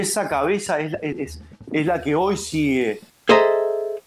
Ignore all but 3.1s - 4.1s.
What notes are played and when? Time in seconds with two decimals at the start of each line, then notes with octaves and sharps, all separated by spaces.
3.29 G#4 A4 C5 D#5 E5 A#5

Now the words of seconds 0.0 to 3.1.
esa cabeza es, es, es la que hoy sigue,